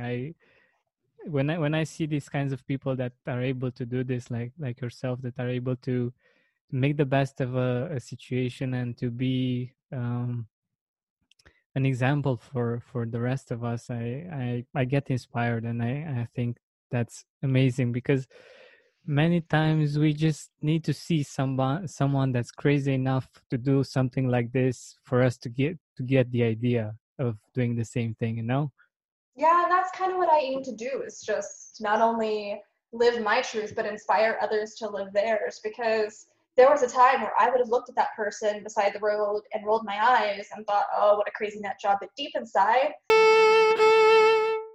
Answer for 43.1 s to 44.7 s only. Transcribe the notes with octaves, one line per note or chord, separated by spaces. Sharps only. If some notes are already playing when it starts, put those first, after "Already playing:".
Already playing: A4
A4